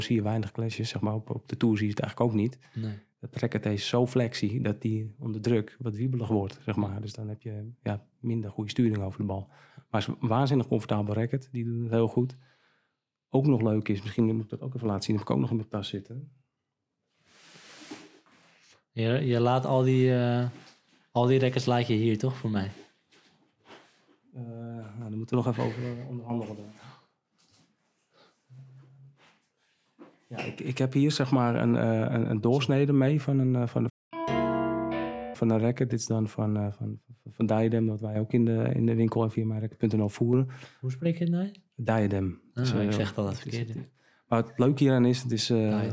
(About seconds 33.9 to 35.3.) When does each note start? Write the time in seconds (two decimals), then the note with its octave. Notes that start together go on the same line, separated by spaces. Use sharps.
34.13 E4
34.28 C2 A#3 E4 F4 G#4 C6
34.92 B4 D5 F#5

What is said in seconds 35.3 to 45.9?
van een racket. Dit is dan van, van, van, van Diadem, dat wij ook in de, in de winkel en via mijnracket.nl voeren. Hoe spreek je het nou? Diadem. Ah, Dus, ik zeg dat het is- verkeerd. Maar het leuke hieraan is, het, is, eh, ja.